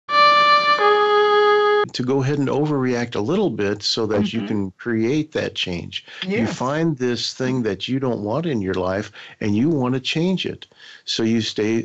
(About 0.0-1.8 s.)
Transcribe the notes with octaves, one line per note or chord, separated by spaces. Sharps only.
D5
G#4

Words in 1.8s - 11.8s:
to go ahead and overreact a little bit so that mm-hmm. you can create that change. Yes. You find this thing that you don't want in your life and you want to change it. So you stay